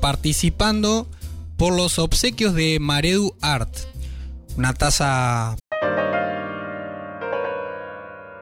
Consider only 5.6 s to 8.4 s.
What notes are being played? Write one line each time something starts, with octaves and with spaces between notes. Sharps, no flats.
D#5
G2 D#3 G3 A#3 C5 D5
C#5 D#5
D#5 F5
A#4 C5
B4 C#5
B4 C#5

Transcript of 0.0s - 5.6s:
participando por los obsequios de Maredu Art. Una taza